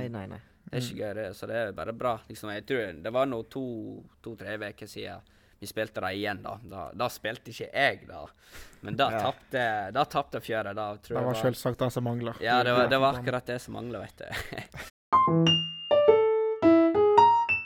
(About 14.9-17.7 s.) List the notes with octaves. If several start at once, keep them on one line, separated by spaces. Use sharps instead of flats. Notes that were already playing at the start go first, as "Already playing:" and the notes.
C6
E3
F7
D5
A4
E4
G#4
A#5
E7